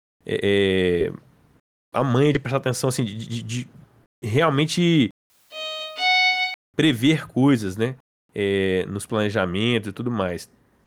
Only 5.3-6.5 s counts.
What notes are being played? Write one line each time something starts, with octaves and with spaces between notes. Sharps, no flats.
D#5
F#5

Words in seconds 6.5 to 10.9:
prever coisas, né? É, nos planejamentos e tudo mais.